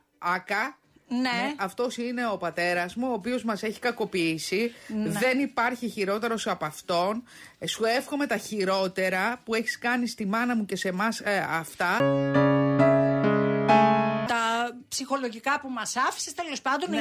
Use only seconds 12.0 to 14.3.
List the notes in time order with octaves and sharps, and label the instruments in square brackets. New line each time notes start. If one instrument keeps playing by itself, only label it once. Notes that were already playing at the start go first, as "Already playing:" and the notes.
Already playing: [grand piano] C#3 C#5
C#3 D5
C#3 E5
G#3
A3 G#5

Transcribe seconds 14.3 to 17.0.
Τα ψυχολογικά που μας άφησες, τέλος πάντων, Ναι.